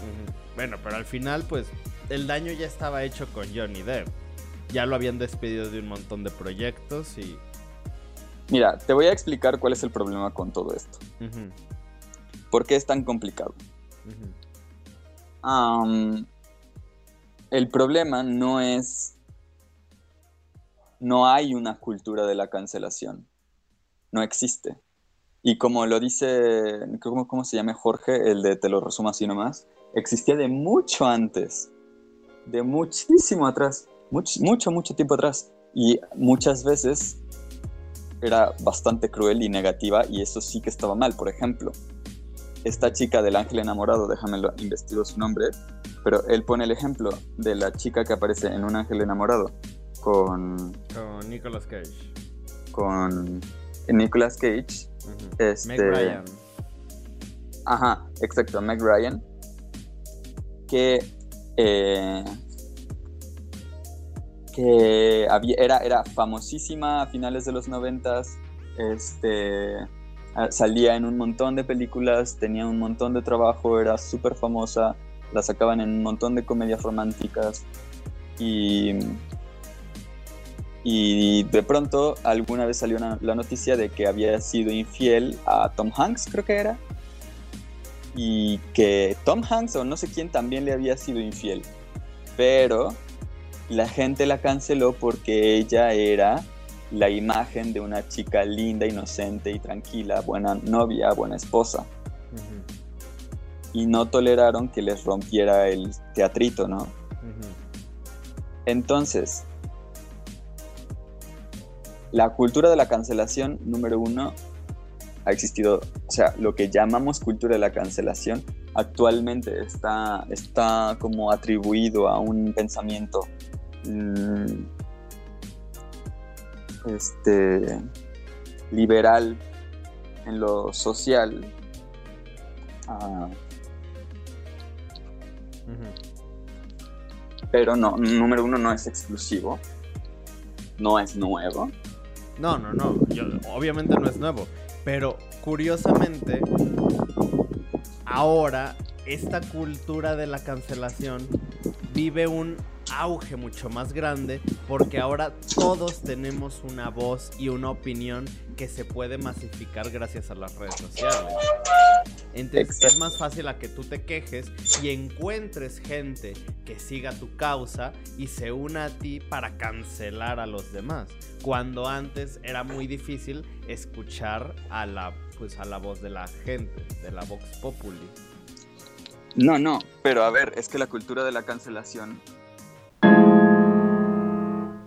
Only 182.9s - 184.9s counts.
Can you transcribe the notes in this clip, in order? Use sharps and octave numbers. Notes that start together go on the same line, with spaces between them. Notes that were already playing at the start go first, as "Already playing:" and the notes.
A2 F3 G#3 G#6